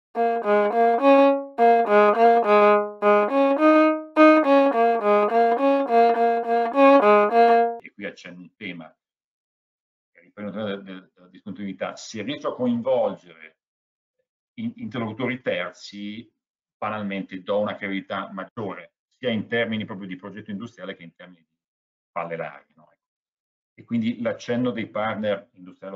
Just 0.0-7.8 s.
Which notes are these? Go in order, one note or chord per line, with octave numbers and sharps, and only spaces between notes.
A#3
G#3
A#3
C#4
A#3
G#3
A#3
G#3
G#3
C#4
D#4
D#4
C#4
A#3
G#3
A#3
C#4
A#3
A#3
A#3
C#4
G#3
A#3